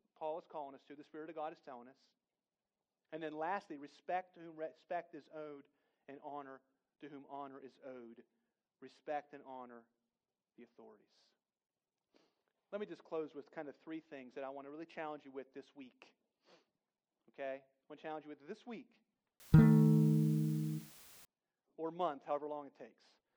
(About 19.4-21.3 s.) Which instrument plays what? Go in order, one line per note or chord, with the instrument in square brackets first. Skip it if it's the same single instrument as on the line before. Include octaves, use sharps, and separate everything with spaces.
[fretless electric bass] D#3 A3